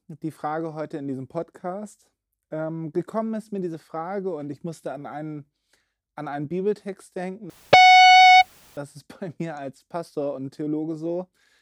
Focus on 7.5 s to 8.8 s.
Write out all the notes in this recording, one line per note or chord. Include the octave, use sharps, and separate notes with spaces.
F#5